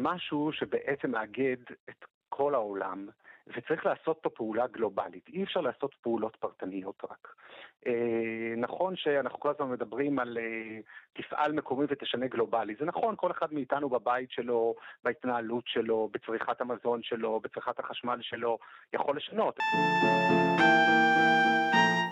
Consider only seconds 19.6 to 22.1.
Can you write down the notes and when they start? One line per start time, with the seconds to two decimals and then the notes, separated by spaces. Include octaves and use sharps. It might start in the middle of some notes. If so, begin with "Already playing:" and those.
Already playing: A5
19.72 D3 F3 A3
20.00 C#3 F3 A3 C#4 F4
20.29 C#3 F3 A3 C#4 F4
20.58 E3 A#3 E4 G5
20.87 E3 A#3 E4
21.16 E3 A#3 E4
21.44 E3 A#3 E4
21.72 A#2 F3 A3 A#5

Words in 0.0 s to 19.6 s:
משהו שבעצם מאגד את כל העולם, וצריך לעשות פה פעולה גלובלית. אי אפשר לעשות פעולות פרטניות רק. אה, נכון שאנחנו כל הזמן מדברים על אה, תפעל מקומי ותשנה גלובלי. זה נכון, כל אחד מאיתנו בבית שלו, בהתנהלות שלו, בצריכת המזון שלו, בצריכת החשמל שלו, יכול לשנות.